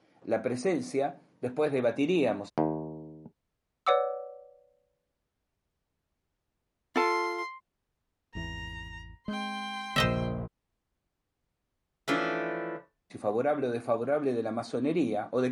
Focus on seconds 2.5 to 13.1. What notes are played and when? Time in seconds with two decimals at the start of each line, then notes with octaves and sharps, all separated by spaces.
2.58 D#2
3.87 B4 C#5 D5 F#5 D6 E6
6.96 F4 A4 A5 C6
8.35 G#1 E2 E3 A#5
9.28 G#3 C4 G5 C6
9.96 D#1 A#1 C#3 F3 A#3 C5 D#5 E5
12.08 E3 F3 A3 C#4 D4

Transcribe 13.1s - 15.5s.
si favorable o desfavorable de la masonería, o de